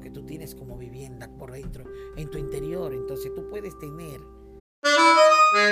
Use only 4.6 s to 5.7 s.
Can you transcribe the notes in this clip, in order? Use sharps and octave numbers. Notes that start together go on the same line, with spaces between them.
D4
E4
D#5
D#6
G#3